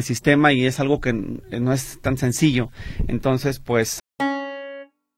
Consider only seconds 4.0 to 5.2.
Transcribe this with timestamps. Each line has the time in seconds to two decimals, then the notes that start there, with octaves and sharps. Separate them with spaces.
4.20 C#4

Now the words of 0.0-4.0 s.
el sistema y es algo que no es tan sencillo. Entonces, pues